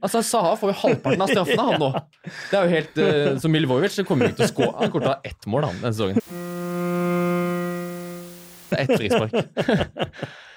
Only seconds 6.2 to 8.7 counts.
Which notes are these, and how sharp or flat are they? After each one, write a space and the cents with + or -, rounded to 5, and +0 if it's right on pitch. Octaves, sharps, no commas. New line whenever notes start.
F3 +10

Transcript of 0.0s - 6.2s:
altså, Saha får jo halvparten av straffene, han nå. Det er jo helt, uh, Så Milvojevic det kommer ikke til å skå. Han kommer til å ha ett mål han, denne sesongen.